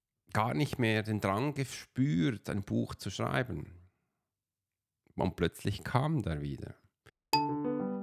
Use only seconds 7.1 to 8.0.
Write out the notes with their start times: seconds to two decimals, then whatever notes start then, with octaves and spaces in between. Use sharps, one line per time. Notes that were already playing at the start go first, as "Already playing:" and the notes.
7.33 D3 A5
7.49 D3
7.64 B3
7.80 G3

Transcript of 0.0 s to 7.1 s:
gar nicht mehr den Drang gespürt, ein Buch zu schreiben. Und plötzlich kam der wieder.